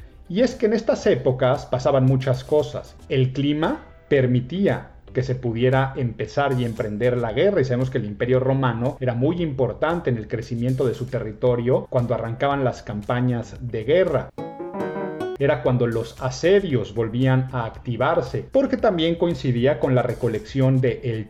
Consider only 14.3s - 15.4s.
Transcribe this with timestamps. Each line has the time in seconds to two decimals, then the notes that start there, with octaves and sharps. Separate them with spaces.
14.38 E3 C#4
14.59 F3
14.74 G3
14.79 D#3 F#3
14.95 G3
15.00 F#3
15.20 F#4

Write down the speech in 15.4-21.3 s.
Era cuando los asedios volvían a activarse, porque también coincidía con la recolección de el